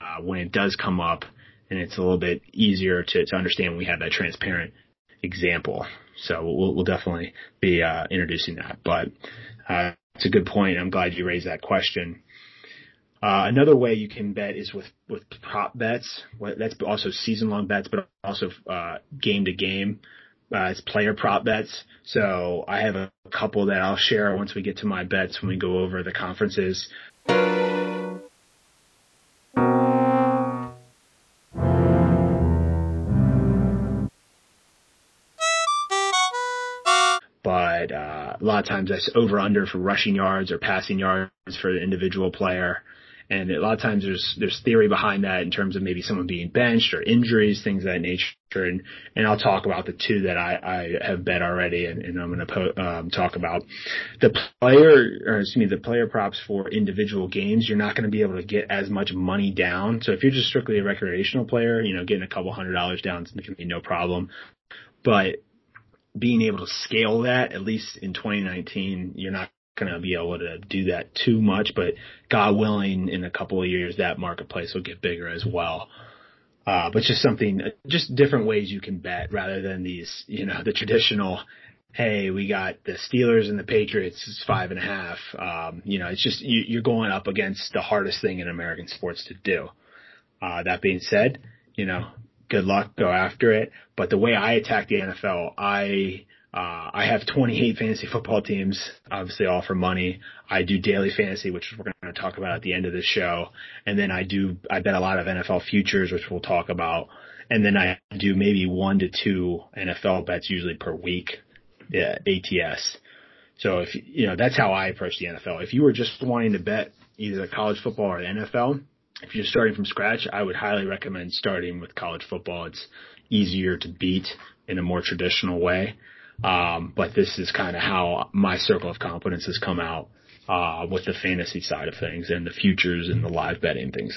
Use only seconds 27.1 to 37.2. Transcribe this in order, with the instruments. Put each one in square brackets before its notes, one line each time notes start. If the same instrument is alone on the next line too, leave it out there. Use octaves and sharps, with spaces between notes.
[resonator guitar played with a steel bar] F#3 F4 A#4 [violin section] D4 B4
[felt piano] B2 A#4 [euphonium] C4
[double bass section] A#1 F2 C3 E3 F3 A#3
E2
B1 G#2 C3 G3
[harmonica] E5
D6
G4
F#5 C#6
B4
F#4 F5 D6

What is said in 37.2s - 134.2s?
But uh, a lot of times that's over under for rushing yards or passing yards for the individual player. And a lot of times there's there's theory behind that in terms of maybe someone being benched or injuries, things of that nature. And and I'll talk about the two that I, I have bet already, and, and I'm going to po- um, talk about the player or excuse me the player props for individual games. You're not going to be able to get as much money down. So if you're just strictly a recreational player, you know, getting a couple hundred dollars down is going to be no problem. But being able to scale that, at least in 2019, you're not going to be able to do that too much, but God willing, in a couple of years, that marketplace will get bigger as well. Uh, but just something, just different ways you can bet rather than these, you know, the traditional hey, we got the Steelers and the Patriots is five and a half. Um, you know, it's just you, you're going up against the hardest thing in American sports to do. Uh, that being said, you know, good luck, go after it. But the way I attack the NFL, I uh, I have 28 fantasy football teams, obviously all for money. I do daily fantasy, which we're going to talk about at the end of the show. And then I do, I bet a lot of NFL futures, which we'll talk about. And then I do maybe one to two NFL bets usually per week yeah, ATS. So if you know that's how I approach the NFL. If you were just wanting to bet either college football or the NFL, if you're starting from scratch, I would highly recommend starting with college football. It's easier to beat in a more traditional way. Um, but this is kind of how my circle of competence has come out uh, with the fantasy side of things and the futures and the live betting things